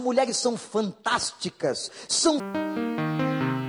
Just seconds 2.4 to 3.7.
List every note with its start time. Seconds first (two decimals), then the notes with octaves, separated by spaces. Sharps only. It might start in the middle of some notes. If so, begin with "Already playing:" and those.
Already playing: G3
2.55 D#4
2.76 A#3
2.98 D#3
3.19 C4
3.41 C3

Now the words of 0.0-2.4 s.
mulheres são fantásticas, são